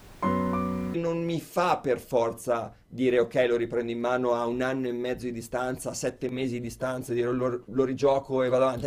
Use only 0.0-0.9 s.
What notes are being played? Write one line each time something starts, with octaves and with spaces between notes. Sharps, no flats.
F#2 F#3 B3 C6
D6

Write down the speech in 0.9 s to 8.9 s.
non mi fa per forza dire ok, lo riprendo in mano a un anno e mezzo di distanza, a sette mesi di distanza, dire lo, lo rigioco e vado avanti,